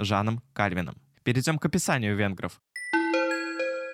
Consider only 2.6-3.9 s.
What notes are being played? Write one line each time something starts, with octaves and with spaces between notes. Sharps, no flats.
B6
E4
C5
G#6
C5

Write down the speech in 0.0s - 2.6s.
Жаном Кальвином. Перейдем к описанию венгров,